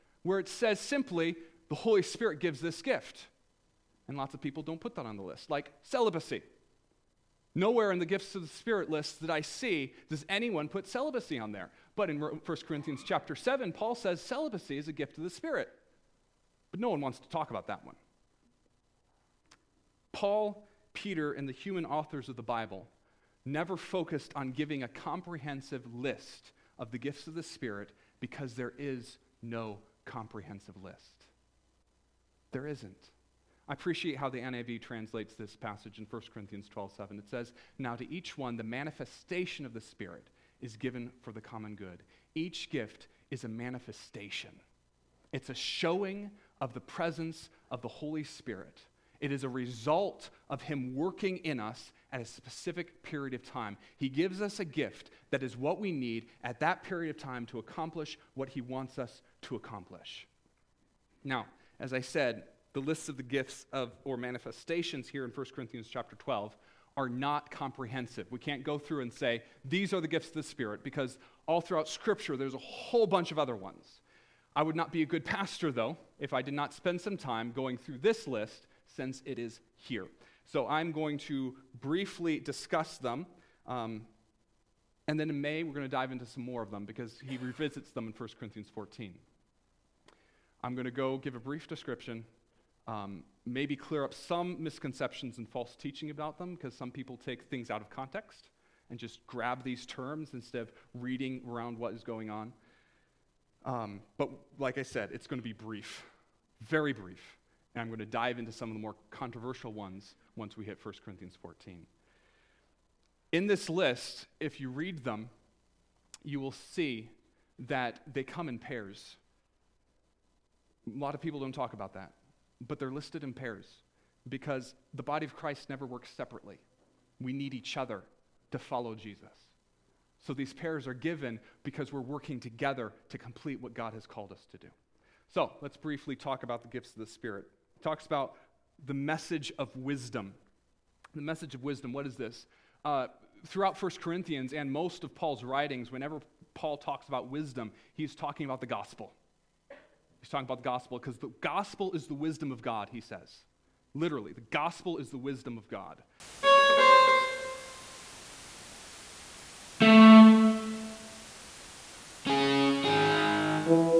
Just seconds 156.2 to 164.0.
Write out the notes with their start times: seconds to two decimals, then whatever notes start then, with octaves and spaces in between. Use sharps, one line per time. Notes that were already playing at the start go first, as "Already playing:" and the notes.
156.43 C#5
156.79 C5
159.82 A3
162.27 C#4 G#4
162.85 D#3 G#4
163.67 E3